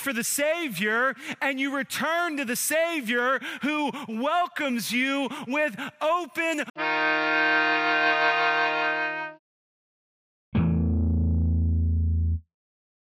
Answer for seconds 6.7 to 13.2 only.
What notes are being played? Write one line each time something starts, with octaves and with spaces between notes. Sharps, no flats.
D#3 D#4 F4
E2 E3 A3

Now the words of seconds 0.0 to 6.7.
for the Savior and you return to the Savior who welcomes you with open